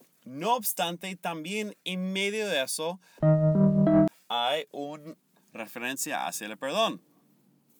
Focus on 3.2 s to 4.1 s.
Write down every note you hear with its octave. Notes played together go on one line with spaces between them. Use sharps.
D#3 D#5
G3
D#4 E5